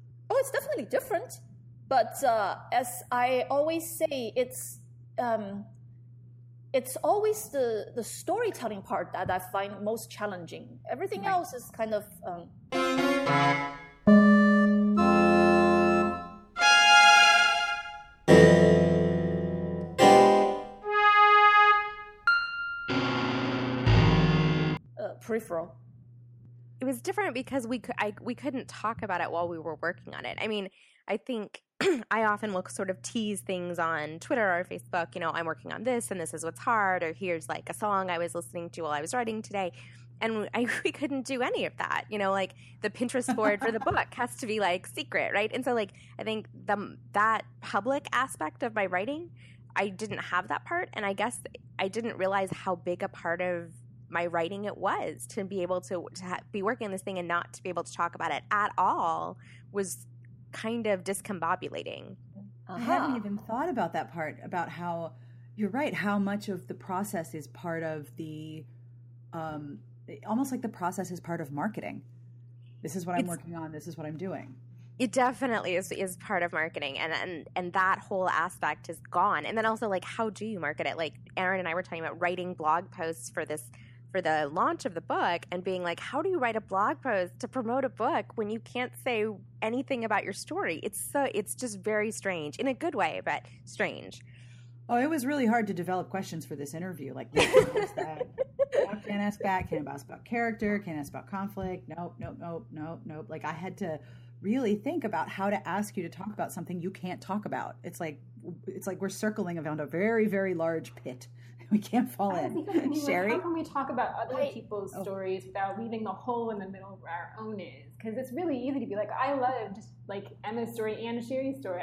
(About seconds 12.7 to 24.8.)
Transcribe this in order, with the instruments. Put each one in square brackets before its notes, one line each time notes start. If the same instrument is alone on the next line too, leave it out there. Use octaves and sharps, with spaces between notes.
[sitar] C4 F4
C#4 F4
C#3 E3
[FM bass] G#3 [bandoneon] D5
[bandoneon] F2 F4 E6
[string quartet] F5 G#5 F6
[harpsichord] F2 B2 E3 F#3 A3
G#3 B3 D4 F4 G4 C5
[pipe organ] G#4
[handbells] F6
[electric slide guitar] B2 C4 F#4 [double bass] C#4
[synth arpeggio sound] G1 A2 [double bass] F2 D#3 [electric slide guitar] D#4 F#4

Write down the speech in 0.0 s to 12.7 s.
Oh, it's definitely different. But uh, as I always say, it's um, it's always the, the storytelling part that I find most challenging. Everything right. else is kind of um,